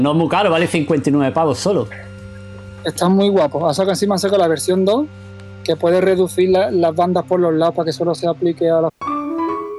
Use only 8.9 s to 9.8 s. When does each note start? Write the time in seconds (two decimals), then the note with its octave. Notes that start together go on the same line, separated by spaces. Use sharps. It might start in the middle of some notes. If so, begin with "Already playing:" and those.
9.01 C#6
9.06 D4 D6
9.28 E4
9.38 B5
9.48 G#4 C#6